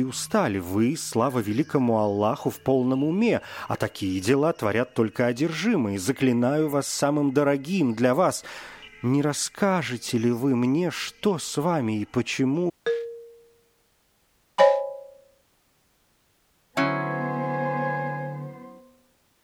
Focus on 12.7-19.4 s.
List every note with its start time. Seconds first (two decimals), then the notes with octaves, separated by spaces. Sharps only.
12.86 A#4
14.58 C5 C#5 D#5 G#5 B5
16.77 D3 F#3 B3 C#4 E4 C5 C#5 G#5